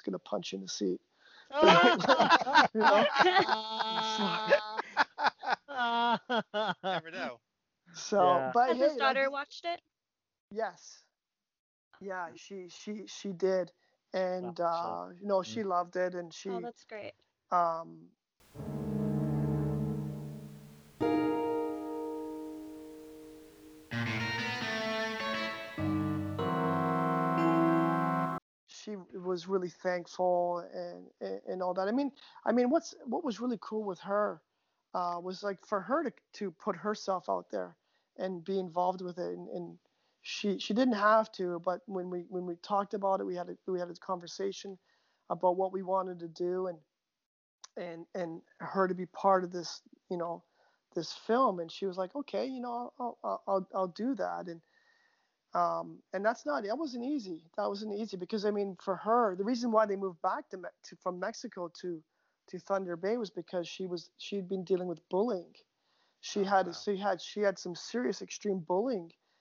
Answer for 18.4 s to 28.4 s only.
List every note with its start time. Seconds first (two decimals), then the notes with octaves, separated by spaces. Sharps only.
18.55 D#2 D3 D#3 G#3 A3
21.01 D#4 G#4 A#4 F5
23.93 A#2
24.07 A2
24.21 A#4
24.38 B3
24.62 A3
25.20 C#5
25.35 E4
25.78 G2 D3 D#4
26.39 E3 F#3 C4 A#4
27.38 E4 G#5 G6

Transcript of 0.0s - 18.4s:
gonna punch you in the seat. You? Never know. So, Yeah. but Has hey, his daughter like, watched it? Yes. Yeah, she she she did, and Wow, uh, you know she loved it, and she Oh, that's great. um